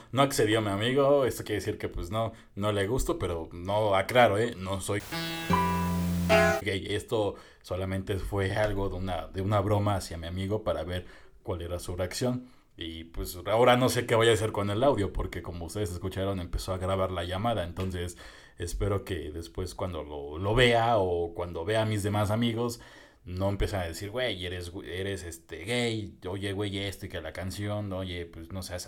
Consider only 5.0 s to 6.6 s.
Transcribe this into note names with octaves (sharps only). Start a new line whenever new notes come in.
E3
F2 G4 B5
G#3 F4 E5 F#5 G5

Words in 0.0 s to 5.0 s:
no accedió mi amigo, esto quiere decir que pues no, no le gusto, pero no, aclaro, eh, no soy